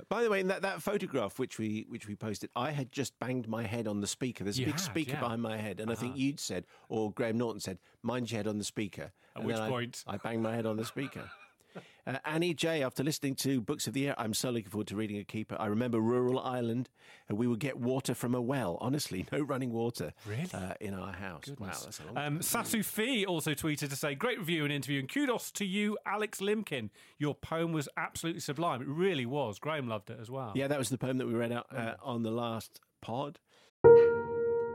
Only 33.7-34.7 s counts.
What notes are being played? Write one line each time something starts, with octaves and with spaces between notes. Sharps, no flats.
A#4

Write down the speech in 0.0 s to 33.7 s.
By the way, in that, that photograph which we which we posted, I had just banged my head on the speaker. There's a You big had, speaker yeah. Uh-huh. behind my head, and I think you'd said, or Graham Norton said, "Mind your head on the speaker." And which then I- point? I, banged my head on the speaker. Uh, Annie J. After listening to Books of the Year, I'm so looking forward to reading A Keeper. I remember rural Ireland, and we would get water from a well. Honestly, no running water Really? uh, in our house. Wow, that's a long Um, Sasu Fee also tweeted to say, Great review and interview, and kudos to you, Alex Limkin. Your poem was absolutely sublime. It really was. Graham loved it as well. Yeah, that was the poem that we read out uh, on the last pod.